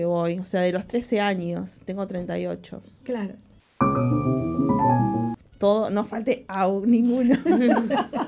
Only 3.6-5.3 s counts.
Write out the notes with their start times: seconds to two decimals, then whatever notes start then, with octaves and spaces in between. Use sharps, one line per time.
3.81 C#2 D6
3.95 B2 D#6
4.10 D2
4.25 C3 D#3
4.39 E2
4.54 C#3 E3
4.69 C#2 B5
4.79 A5
4.84 B2
4.89 G#5
4.99 C2
5.14 A#2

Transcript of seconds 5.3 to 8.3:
todo, no falte au, ninguno.